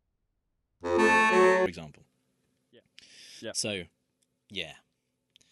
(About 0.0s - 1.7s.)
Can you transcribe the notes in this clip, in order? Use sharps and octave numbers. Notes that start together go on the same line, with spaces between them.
F2
A3
F#3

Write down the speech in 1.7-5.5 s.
example. Yeah. Yeah. So, yeah.